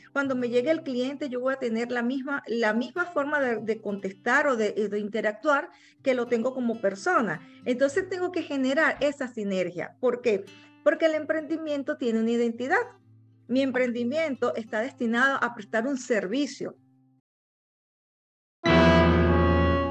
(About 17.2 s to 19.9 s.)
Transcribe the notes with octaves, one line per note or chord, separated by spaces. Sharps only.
E2 A#2 F3 E4 F#4 B6
C#4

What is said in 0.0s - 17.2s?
Cuando me llegue el cliente, yo voy a tener la misma, la misma forma de, contestar o de, de, interactuar que lo tengo como persona. Entonces tengo que generar esa sinergia. ¿Por qué? Porque el emprendimiento tiene una identidad. Mi emprendimiento está destinado a prestar un servicio.